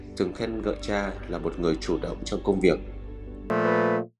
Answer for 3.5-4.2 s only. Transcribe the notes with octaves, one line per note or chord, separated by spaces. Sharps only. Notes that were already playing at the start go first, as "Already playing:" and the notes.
Already playing: A#2 F3 A3
B4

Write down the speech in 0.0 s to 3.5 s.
từng khen ngợi cha là một người chủ động trong công việc.